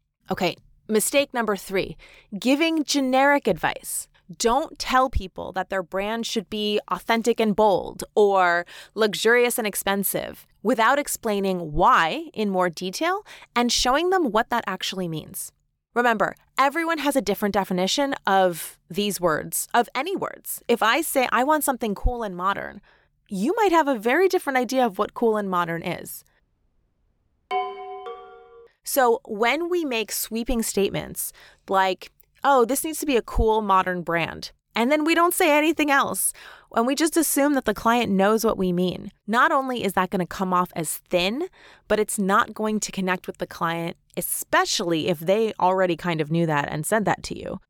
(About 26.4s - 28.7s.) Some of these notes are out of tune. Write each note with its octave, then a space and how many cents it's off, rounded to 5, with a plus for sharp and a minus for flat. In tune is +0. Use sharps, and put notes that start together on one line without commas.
G4 +15 F#5 +0 C6 -40
A#4 +0 D6 -30